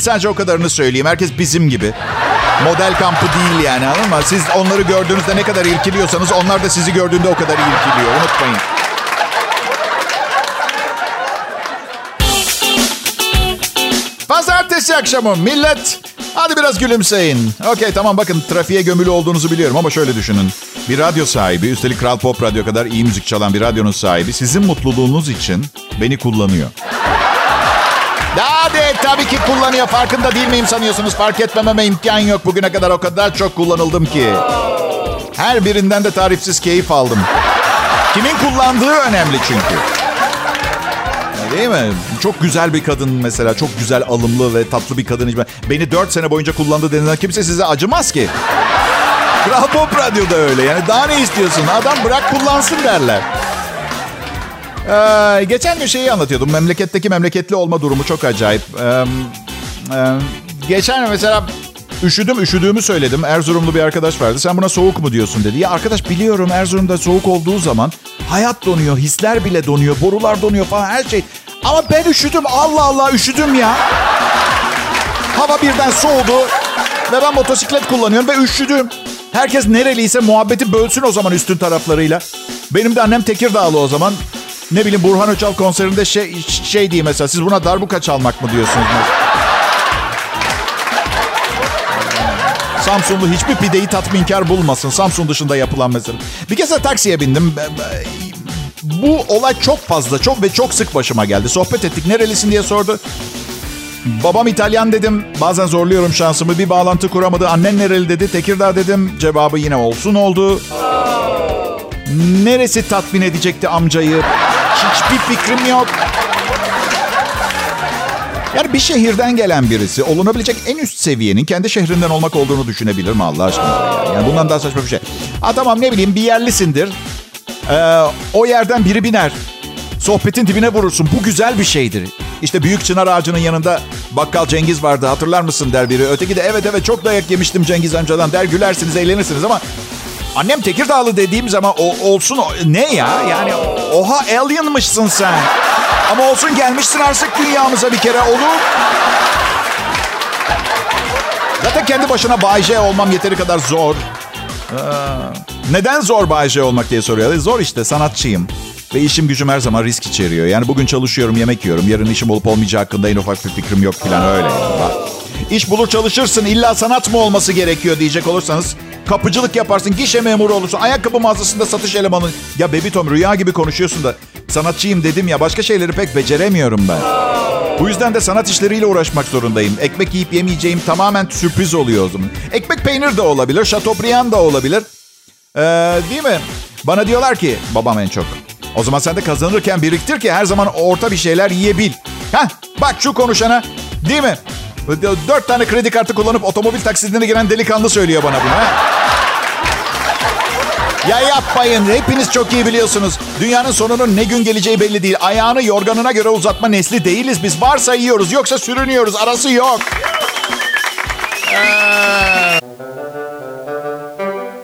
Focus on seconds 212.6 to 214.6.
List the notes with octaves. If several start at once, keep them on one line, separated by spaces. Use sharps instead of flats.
B2
C3
D3
D3
C3
D3
D3
G3
B3